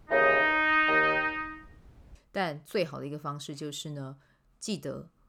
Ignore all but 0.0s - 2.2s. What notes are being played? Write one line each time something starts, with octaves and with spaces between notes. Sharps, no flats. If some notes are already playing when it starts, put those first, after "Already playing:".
D#2 C#3 E3 D#4
D#2 D#3